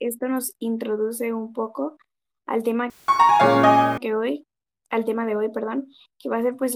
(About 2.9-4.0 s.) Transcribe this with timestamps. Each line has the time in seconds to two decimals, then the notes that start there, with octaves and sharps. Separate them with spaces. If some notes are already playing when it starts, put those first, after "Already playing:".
3.08 C#6
3.19 A#5
3.29 G#5
3.40 A#2 G#3 C#4 C#5 F5
3.63 D#5 G#5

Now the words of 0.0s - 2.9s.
esto nos introduce un poco al tema